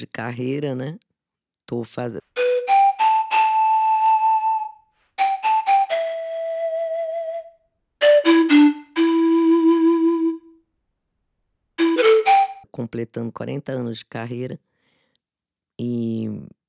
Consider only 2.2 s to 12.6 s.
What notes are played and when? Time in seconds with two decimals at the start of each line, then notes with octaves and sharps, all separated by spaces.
2.37 B4
2.67 G5
2.99 A5
3.31 A5
5.19 G5
5.43 A5
5.66 G5
5.90 E5
8.02 D5
8.25 E4
8.49 D4
8.96 E4
11.79 E4
11.97 B4
12.03 A4
12.26 G5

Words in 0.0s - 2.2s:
carreira, né? Tô faz...